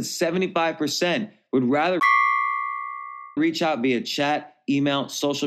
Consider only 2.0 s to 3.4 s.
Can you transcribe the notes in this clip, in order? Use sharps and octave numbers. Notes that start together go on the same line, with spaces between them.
C#6 D6 B6 C7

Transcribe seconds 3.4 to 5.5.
reach out via chat, email, social